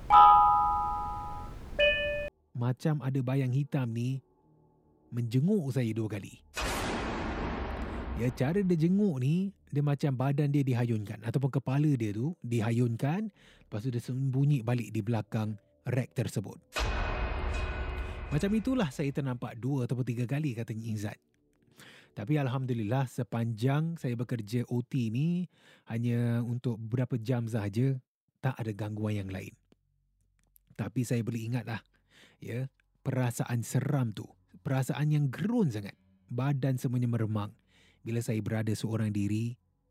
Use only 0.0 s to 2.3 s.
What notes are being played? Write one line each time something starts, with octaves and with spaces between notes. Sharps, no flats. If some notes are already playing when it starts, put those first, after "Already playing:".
G#5 B5 D#6 E6
D5 A6 D#7 F#7